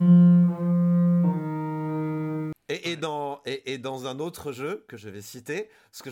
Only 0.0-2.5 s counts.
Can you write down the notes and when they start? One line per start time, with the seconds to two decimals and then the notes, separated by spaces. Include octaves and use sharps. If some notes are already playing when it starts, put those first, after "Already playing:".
Already playing: F3
0.48 F3
1.23 D#3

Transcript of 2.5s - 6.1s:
Et, et dans, et, et dans un autre jeu que je vais citer, parce que